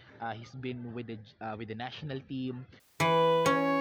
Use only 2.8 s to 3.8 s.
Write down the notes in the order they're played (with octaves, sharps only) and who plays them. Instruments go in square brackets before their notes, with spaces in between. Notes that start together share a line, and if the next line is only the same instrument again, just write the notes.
[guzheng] E3 [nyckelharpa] B4
[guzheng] C#4 [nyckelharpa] C#5